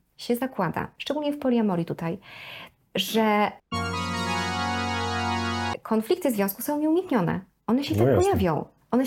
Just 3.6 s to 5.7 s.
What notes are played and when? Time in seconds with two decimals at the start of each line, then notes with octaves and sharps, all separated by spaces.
3.71 F#2 F3 A#3 C#6 F6
3.93 B5 D#6
4.14 A#5 C#6
4.26 G#5
4.35 F#5 A#5
5.56 F#5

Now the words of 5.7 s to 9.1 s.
konflikty związku są nieuniknione. One się i No tak jasne. pojawią. One